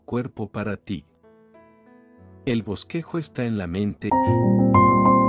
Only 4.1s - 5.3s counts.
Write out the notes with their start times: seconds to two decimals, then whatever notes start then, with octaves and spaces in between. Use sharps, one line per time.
4.11 C4 A#5
4.27 A#2
4.43 G3
4.59 C4
4.74 A#2 C6
4.90 G3
5.05 C4 C6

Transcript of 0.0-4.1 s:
cuerpo para ti. El bosquejo está en la mente